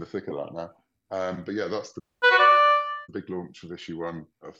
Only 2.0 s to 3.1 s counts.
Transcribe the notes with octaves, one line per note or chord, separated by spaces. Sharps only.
B4
F#4
D5